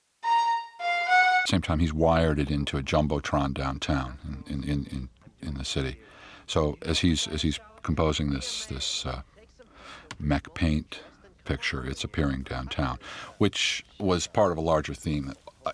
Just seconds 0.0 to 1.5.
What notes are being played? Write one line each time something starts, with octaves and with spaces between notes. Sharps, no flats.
A#5
F5
F#5